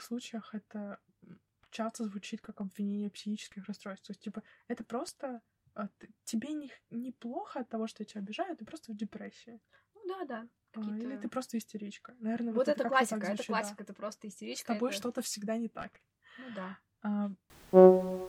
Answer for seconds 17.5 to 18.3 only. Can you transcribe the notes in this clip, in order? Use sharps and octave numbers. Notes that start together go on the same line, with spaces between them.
F#3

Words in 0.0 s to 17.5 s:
случаях это часто звучит как обвинение психических расстройств. То есть, типа, это просто а, тебе не, неплохо от того, что тебя обижают, ты просто в депрессии. Ну да, да. А, какие-то- Или ты просто истеричка. Наверное, Вот, это как-то классика, это звучит, да. классика, это просто С истеричка. тобой это- что-то всегда не так. Ну да. А,